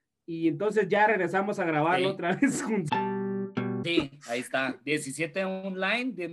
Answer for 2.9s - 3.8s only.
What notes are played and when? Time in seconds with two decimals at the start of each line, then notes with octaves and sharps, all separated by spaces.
2.92 B2 G3 A5
3.57 B2 G3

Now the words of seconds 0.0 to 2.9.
y entonces ya regresamos a grabarlo otra vez juntos.